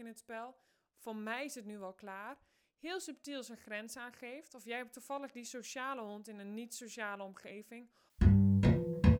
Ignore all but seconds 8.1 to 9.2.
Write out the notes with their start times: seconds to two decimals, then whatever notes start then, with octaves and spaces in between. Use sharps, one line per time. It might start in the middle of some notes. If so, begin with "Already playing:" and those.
8.21 G2
8.63 E3 F3
9.04 E3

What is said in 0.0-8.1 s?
in het spel. Voor mij is het nu wel klaar. Heel subtiel zijn grens aangeeft. Of jij hebt toevallig die sociale hond in een niet-sociale omgeving.